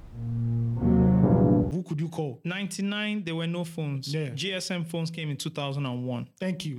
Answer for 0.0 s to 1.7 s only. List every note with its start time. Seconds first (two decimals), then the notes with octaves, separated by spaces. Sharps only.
0.15 A#2
0.78 D#2 C3 F#3
1.23 A#1 E2 G2